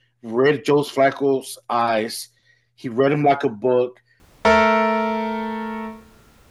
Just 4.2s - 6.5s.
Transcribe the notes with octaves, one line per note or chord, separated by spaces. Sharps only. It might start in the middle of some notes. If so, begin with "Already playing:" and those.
A3 A4 A#4